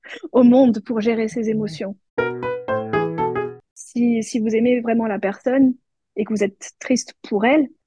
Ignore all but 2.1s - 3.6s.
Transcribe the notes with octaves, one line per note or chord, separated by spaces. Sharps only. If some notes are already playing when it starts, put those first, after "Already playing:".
B2 A#4
B4
A2 C5
E3 G#4
B2 A4
G#4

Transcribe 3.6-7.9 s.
Si, vous aimez vraiment la personne et que vous êtes triste pour elle,